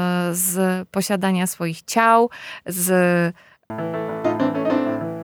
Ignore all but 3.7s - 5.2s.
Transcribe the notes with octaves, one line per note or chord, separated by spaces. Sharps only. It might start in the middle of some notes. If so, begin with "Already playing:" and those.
Already playing: A2
E3
A3
A1
A2 D#4 F4
E3 C4 D4
A3 C#4
D#4
A1 C4 D4
A2
E3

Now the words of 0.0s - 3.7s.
z posiadania swoich ciał, z